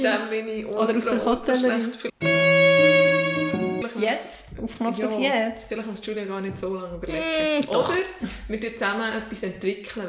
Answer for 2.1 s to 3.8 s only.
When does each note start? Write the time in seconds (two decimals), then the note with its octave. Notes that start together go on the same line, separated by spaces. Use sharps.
2.22 E3 E4 C#5
2.78 D#4
3.06 D#4
3.36 D#4
3.53 F#3 F#4